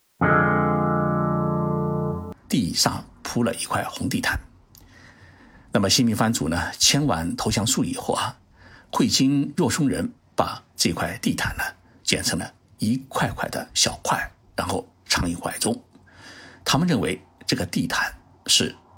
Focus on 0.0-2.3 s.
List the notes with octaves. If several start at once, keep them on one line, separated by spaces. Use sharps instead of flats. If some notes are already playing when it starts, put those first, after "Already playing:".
F2 D3 G#3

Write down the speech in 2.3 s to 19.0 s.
地上铺了一块红地毯。那么新民藩主呢，签完投降书以后啊，会经若松人把这块地毯呢剪成了一块块的小块，然后藏于怀中。他们认为这个地毯是